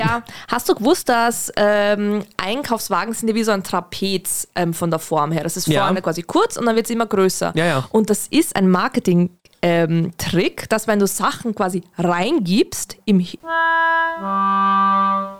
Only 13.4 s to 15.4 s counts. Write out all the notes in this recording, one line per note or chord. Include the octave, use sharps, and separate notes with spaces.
E4
G3